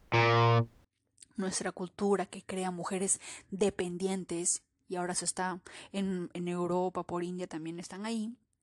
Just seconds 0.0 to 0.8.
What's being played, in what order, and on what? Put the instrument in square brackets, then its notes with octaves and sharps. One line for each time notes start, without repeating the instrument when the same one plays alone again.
[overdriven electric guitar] A#2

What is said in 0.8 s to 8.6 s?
nuestra cultura que crea mujeres dependientes, y ahora se está en, Europa, por India también están ahí,